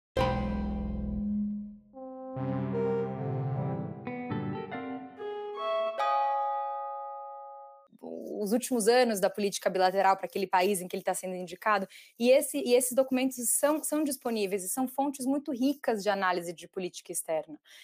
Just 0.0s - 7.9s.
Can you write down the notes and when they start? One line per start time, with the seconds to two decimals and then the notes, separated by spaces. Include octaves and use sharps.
0.17 E1 B1 G#3 C5 G5 B5
1.95 C4
2.36 F#2 C3 F#3 G3 C#4
2.73 G4 A#4
3.13 F2 A#2 D3
3.56 E2 G#2 E3 G3
4.07 B3
4.30 G2 A#2 D3 F#3 G3 A4
4.53 G4 A4 A#4
4.72 C4 A#4 D5 F5 F#5
5.18 G#4
5.56 E5 C#6
5.98 C#5 F5 G#5 D#6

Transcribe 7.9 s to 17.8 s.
os últimos anos da política bilateral para aquele país em que ele está sendo indicado, e, esse, e esses documentos são, são disponíveis e são fontes muito ricas de análise de política externa.